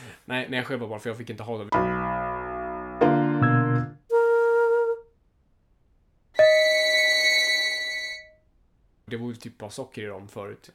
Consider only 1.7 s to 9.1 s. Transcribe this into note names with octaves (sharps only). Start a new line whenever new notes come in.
B1 B5
D3 A#3 F4
B2 E6 G#6
A#4
D#5 B6 C#7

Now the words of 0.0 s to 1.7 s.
Nej, när jag själv var barn, för jag fick inte ha det.